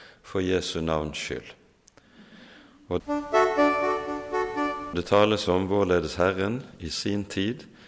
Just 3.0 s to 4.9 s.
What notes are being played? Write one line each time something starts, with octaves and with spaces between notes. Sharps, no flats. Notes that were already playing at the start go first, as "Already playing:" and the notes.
D4
F#4 A4 E5
D4 D5
F#4 A4
D4
F#4 A4
D4 D5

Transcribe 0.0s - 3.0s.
for Jesu navns skyld. Og